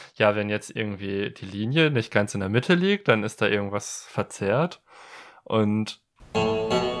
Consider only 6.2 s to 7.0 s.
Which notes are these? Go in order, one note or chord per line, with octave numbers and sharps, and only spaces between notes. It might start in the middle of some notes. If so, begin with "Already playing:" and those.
A2
B2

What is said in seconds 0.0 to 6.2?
ja, wenn jetzt irgendwie die Linie nicht ganz in der Mitte liegt, dann ist da irgendwas verzerrt. Und